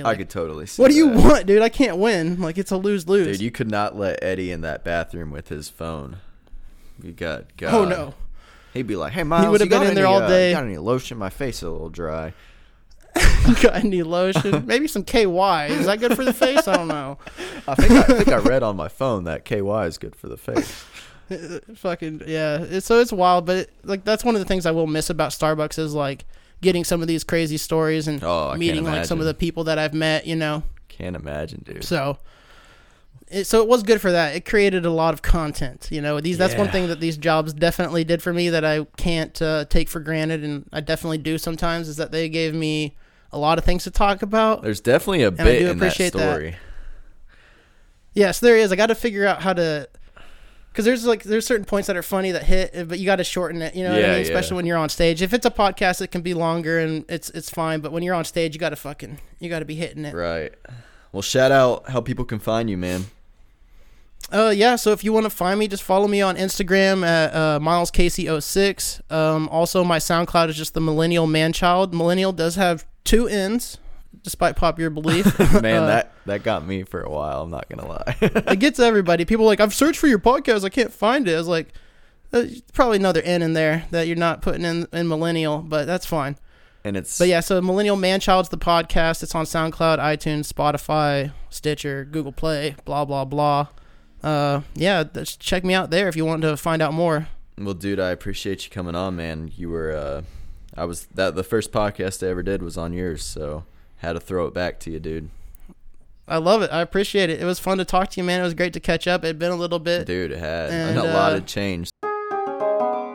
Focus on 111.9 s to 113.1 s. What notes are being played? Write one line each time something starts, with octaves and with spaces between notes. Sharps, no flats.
G#4
G4
C#4
G#3
B3
D6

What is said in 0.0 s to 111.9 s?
I Like, could totally see. what do you that. want, dude? I can't win. Like it's a lose lose. dude? You could not let Eddie in that bathroom with his phone. You got. Oh, God. oh no. He'd be like, "Hey, Miles, would've you got been in any, there all uh, day. got any lotion? My face is a little dry." Got any lotion? Maybe some KY. Is that good for the face? I don't know. I think I, I think I read on my phone that KY is good for the face. Fucking yeah. It's, so it's wild, but it, like that's one of the things I will miss about Starbucks is like getting some of these crazy stories and Oh, meeting like some of the people that I've met. You know, Can't imagine, dude. so. It, so it was good for that. It created a lot of content. You know, these that's one thing that these jobs definitely did for me that I can't uh, take for granted, and I definitely do sometimes. Is that they gave me a lot of things to talk about. There's definitely a I bit in that appreciate that. story. Yes, there is. I got to figure out how to, because there's like there's certain points that are funny that hit, but you got to shorten it. You know what I Yeah, mean? yeah. Especially when you're on stage. If it's a podcast, it can be longer and it's it's fine. But when you're on stage, you got to fucking you got to be hitting it. Right. Well, shout out how people can find you, man. Uh, yeah. So if you want to find me, just follow me on Instagram at uh, milescasey06. Um, also my SoundCloud is just the Millennial Manchild. Millennial does have two N's, despite popular belief. Man, Uh, that that got me for a while. I'm not gonna lie. it gets everybody. People are like, I've searched for your podcast, I can't find it. I was like, there's probably another N in there that you're not putting in in millennial, but that's fine. and it's But yeah, so Millennial Manchild's the podcast. It's on SoundCloud, iTunes, Spotify, Stitcher, Google Play, blah blah blah. Uh, yeah, check me out there if you want to find out more. Well, dude, I appreciate you coming on, man. You were, uh, I was that the first podcast I ever did was on yours, so had to throw it back to you, dude. I love it. I appreciate it. It was fun to talk to you, man. It was great to catch up. It'd been a little bit Dude, it had And, and a lot uh, had changed